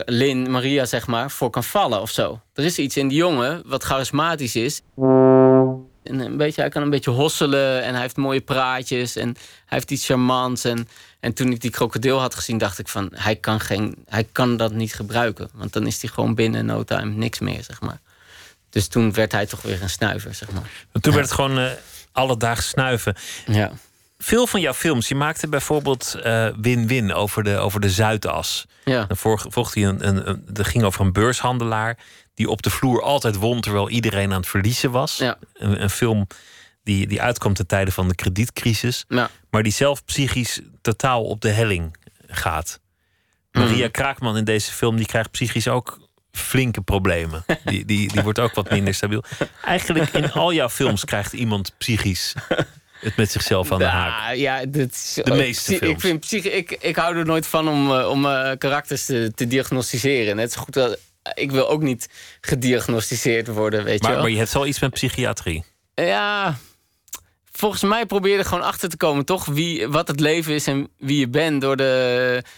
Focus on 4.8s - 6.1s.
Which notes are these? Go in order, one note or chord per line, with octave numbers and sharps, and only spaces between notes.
C3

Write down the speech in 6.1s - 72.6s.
En een beetje, hij kan een beetje hosselen en hij heeft mooie praatjes en hij heeft iets charmants. En, en toen ik die krokodil had gezien, dacht ik van hij kan, geen, hij kan dat niet gebruiken. Want dan is hij gewoon binnen no time niks meer, zeg maar. Dus toen werd hij toch weer een snuiver, zeg maar. Toen werd het gewoon eh alledaags snuiven. Ja. Veel van jouw films, je maakte bijvoorbeeld eh, Win-Win over de, over de Zuidas. Ja. Dan volgde hij een, een, een, dat ging over een beurshandelaar die op de vloer altijd won terwijl iedereen aan het verliezen was. Ja. Een, een film die, die uitkwam ten tijde van de kredietcrisis, Ja. maar die zelf psychisch totaal op de helling gaat. Maria Mhm. Kraakman in deze film die krijgt psychisch ook flinke problemen. Die, die, die wordt ook wat minder stabiel. Eigenlijk in al jouw films krijgt iemand psychisch het met zichzelf aan de haak. Ja, dit is, De meeste films. Ik, vind psychi- ik, ik hou er nooit van om, eh, om eh, karakters te, te diagnosticeren. Net zo goed dat ik wil ook niet gediagnosticeerd worden, weet je Maar, wel. maar je hebt wel iets met psychiatrie. Ja, volgens mij probeer je er gewoon achter te komen, toch? Wie, wat het leven is en wie je bent door de,